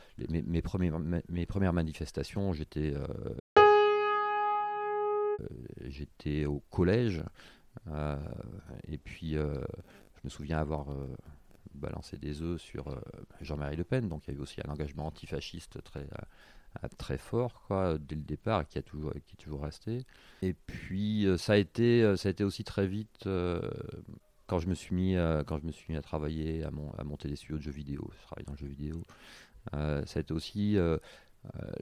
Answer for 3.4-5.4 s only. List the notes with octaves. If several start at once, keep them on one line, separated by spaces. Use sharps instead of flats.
G#4